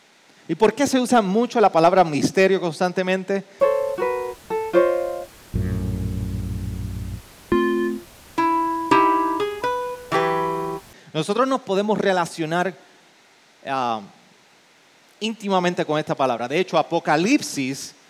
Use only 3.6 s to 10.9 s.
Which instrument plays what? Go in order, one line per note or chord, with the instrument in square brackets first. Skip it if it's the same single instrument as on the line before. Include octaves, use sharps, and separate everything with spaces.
[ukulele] A4 C5 C#5
F#4 A#4 B4
A4
F4 C5 C#5 D#5
[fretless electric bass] A#1 F#2 A2
[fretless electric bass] A3 C4 [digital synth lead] F4
[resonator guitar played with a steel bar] E4
D#4 E4 G4
G#4
B4
E3 F#3 G4 B4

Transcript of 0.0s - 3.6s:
¿Y por qué se usa mucho la palabra misterio constantemente?